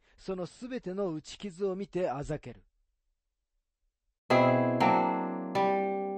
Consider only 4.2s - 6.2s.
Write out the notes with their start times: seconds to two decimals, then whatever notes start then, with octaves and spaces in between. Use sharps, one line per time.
4.30 B2 C4 E4 G#4
4.80 F#3 A#3 C4 D4
5.55 G3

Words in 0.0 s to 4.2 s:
そのすべての打ち傷を見てあざける。